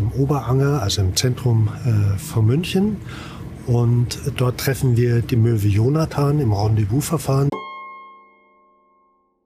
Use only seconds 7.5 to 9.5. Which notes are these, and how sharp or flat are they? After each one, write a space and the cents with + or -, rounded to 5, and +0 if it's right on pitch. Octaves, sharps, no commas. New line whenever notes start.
C6 +45